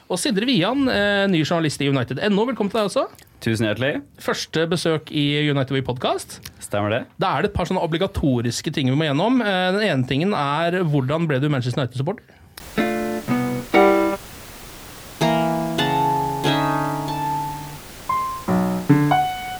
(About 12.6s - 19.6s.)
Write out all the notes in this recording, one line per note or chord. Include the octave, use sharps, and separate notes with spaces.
A3 D4 F4
C2 B2 B3
G3 E4 A#4 F#5
E3 A#3 A#5
C#3 F#5 A5 A#5
D3 C#4 D#4 E5
A5
C6
B1
D3
F#5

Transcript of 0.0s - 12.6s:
Og Sindre Wian, eh, ny journalist i United.no, velkommen til deg også. Tusen hjertelig. Første besøk i United We Podcast. Stemmer det? Da er det et par sånne obligatoriske ting vi må gjennom. Eh, Den ene tingen er hvordan ble du Manchester United-supporter?